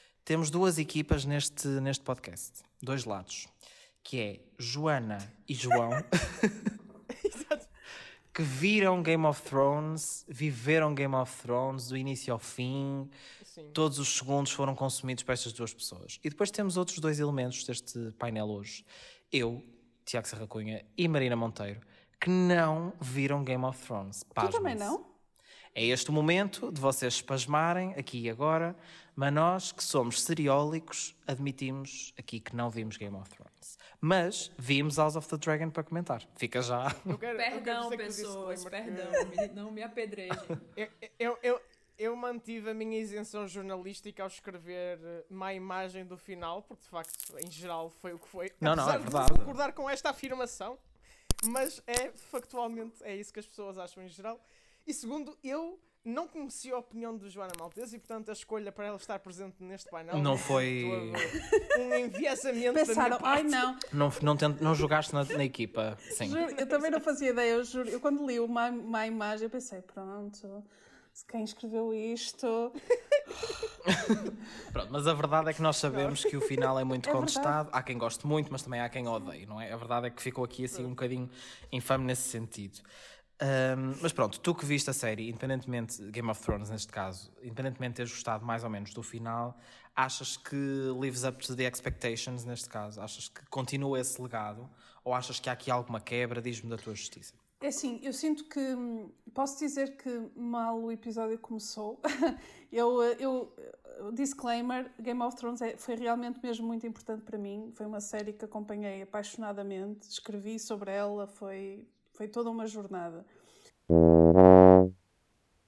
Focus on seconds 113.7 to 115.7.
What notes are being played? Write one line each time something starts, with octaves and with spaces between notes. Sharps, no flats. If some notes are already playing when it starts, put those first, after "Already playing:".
E2
F#2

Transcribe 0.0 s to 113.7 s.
Temos duas equipas neste, neste podcast. Dois lados. Que é Joana e João. que viram Game of Thrones, viveram Game of Thrones do início ao fim. Sim. Todos os segundos foram consumidos por estas duas pessoas. E depois temos outros dois elementos deste painel hoje. Eu, Tiago Serra Cunha e Marina Monteiro, que não viram Game of Thrones. Tu também Pasmem-se. não? É este o momento de vocês espasmarem aqui e agora, mas nós que somos seriólicos admitimos aqui que não vimos Game of Thrones. Mas vimos House of the Dragon para comentar. Fica já. Eu quero, eu quero Perdão, dizer que o pessoas, perdão, me- não me apedrejem. Eu, eu, eu, eu mantive a minha isenção jornalística ao escrever eh, má imagem do final, porque de facto, em geral, foi o que foi. Não, não, é de verdade. concordar com esta afirmação, mas é factualmente é isso que as pessoas acham em geral. E segundo, eu não conheci a opinião de Joana Maltese e, portanto, a escolha para ela estar presente neste painel Não foi- todo um enviesamento da Pensaram, minha ai não, Não, não, tent- não jogaste na, na equipa. Sim. Juro, eu também não fazia ideia, eu juro. Eu quando li uma, uma imagem, eu pensei, pronto, se quem escreveu isto. Pronto, mas a verdade é que nós sabemos que o final é muito É contestado. Há quem goste muito, mas também há quem odeie, não é? A verdade é que ficou aqui assim um bocadinho infame nesse sentido. Ahm, mas pronto, tu que viste a série, independentemente, Game of Thrones neste caso, independentemente de teres gostado mais ou menos do final, achas que lives up to the expectations neste caso? Achas que continua esse legado? Ou achas que há aqui alguma quebra? Diz-me da tua justiça. É assim, eu sinto que. Posso dizer que mal o episódio começou. eu, eu. Disclaimer: Game of Thrones é- foi realmente mesmo muito importante para mim. Foi uma série que acompanhei apaixonadamente, escrevi sobre ela, foi, foi toda uma jornada.